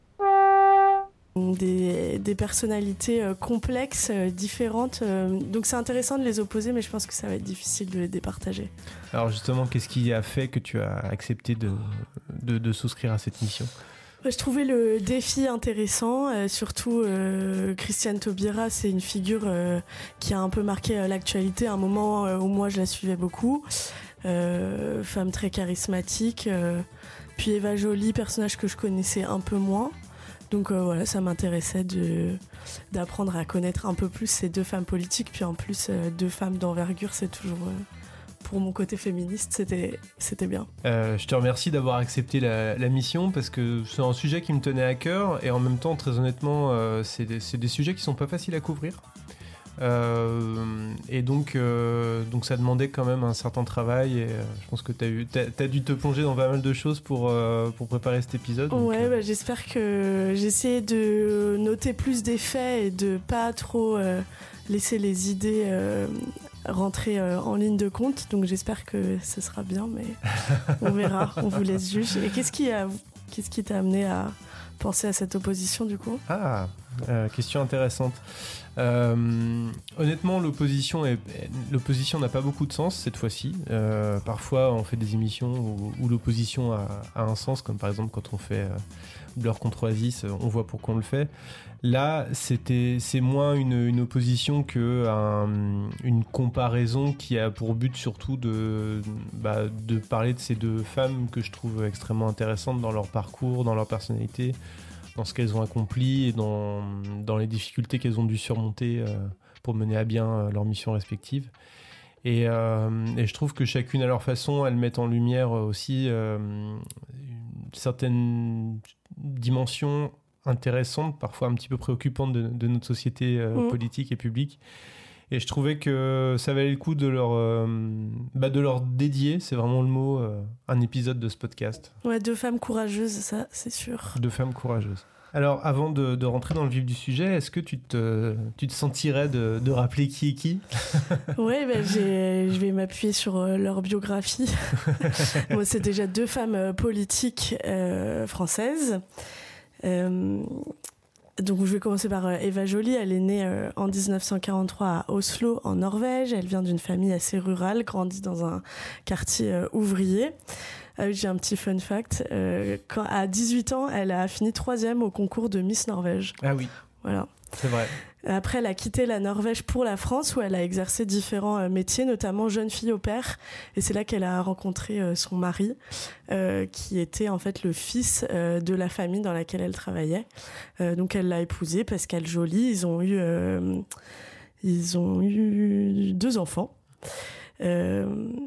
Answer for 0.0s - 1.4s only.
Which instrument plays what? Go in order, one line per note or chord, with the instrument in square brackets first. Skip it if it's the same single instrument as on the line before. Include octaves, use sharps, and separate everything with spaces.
[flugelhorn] G4